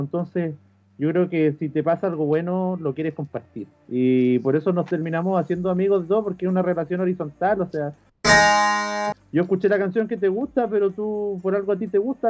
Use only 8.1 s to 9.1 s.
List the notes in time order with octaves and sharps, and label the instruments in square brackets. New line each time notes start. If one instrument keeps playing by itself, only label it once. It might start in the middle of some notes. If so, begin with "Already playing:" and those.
[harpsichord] G#3 D#4 A#5